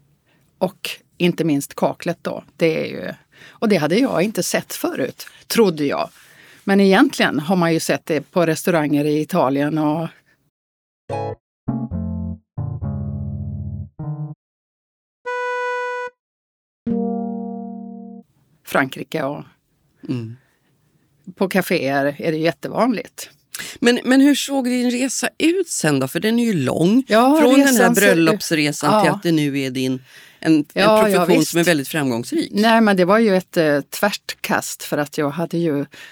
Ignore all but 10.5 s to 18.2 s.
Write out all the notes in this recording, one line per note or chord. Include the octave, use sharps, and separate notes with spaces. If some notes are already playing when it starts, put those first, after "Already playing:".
G#2 C#3 E4 A4 B4 G#5
C3 A3 A#3 C#4
F2 F3 A3
F#2 A#2 D3
E2 G2 C#3 G#3
D3 D#3
B4
G3 A#3